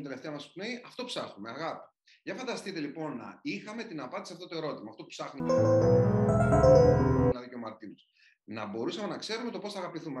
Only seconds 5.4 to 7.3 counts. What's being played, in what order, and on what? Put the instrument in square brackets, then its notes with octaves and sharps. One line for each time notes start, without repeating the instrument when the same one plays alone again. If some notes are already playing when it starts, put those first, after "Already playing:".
Already playing: [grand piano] E3 B3
[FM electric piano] C5
[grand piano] A2
[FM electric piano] C5
[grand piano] B1 [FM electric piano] B4
[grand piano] G#3
[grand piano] E1 [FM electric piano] E5
[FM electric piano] F5
[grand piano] D2 [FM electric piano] E5
[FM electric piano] C5
[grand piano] E1 [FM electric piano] B4
[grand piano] C3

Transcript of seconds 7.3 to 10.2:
δηλαδή και ο Μαρτίνος. Να μπορούσαμε να ξέρουμε το πώς θα αγαπηθούμε.